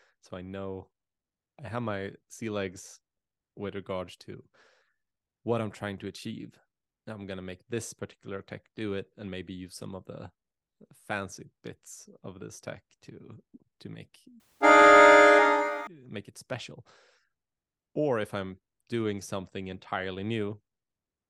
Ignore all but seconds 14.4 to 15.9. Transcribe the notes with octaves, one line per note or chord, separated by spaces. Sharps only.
D4 D#4 G#4 F5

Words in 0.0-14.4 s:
So I know I have my sea legs with regards to what I'm trying to achieve. I'm gonna make this particular tech do it, and maybe use some of the fancy bits of this tech to to make